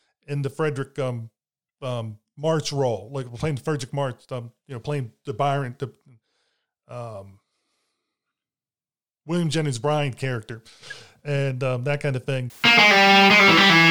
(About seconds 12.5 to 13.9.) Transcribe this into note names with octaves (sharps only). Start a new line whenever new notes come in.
A#3
G#3
G3
G#3
G3
E3
G3
E3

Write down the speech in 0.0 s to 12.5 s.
in the Fredric um, um, March role, like playing Fredric March, um, you know, playing the Byron, the um, William Jennings Bryan character, and um, that kind of thing.